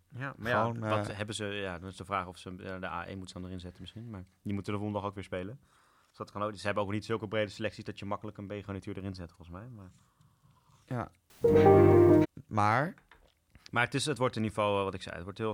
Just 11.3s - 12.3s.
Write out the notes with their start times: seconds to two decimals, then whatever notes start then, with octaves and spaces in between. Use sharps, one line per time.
11.44 G1 G2 D#3 A#4
11.55 A#4
11.66 G4
11.76 F4
11.94 F4
12.09 D#4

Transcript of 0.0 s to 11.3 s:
Ja, maar Gewoon, ja, wat eh, hebben ze... Ja, dan is de vraag of ze eh, de A1 moeten ze dan erin zetten misschien. Maar die moeten de woensdag ook weer spelen. Dus dat kan ook. Ze hebben ook niet zulke brede selecties dat je makkelijk een B-garnituur erin zet, volgens mij. Maar, Ja.